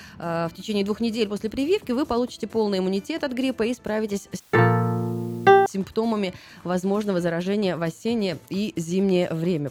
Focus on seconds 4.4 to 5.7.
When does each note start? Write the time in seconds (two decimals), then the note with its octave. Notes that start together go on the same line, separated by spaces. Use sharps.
4.53 A#2 F3 A4
5.47 G4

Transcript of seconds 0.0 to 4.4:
в течение двух недель после прививки вы получите полный иммунитет от гриппа и справитесь с